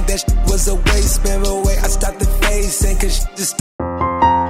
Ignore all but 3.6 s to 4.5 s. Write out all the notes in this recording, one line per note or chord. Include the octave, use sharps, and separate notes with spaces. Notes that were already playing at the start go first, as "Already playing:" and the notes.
F2
F2 C6
F2 A#5